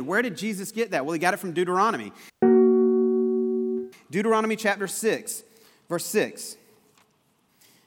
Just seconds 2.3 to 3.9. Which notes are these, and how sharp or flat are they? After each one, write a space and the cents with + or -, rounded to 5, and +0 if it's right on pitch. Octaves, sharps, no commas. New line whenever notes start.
A#3 +0 F#4 +20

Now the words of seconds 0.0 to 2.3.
Where did Jesus get that? Well, he got it from Deuteronomy.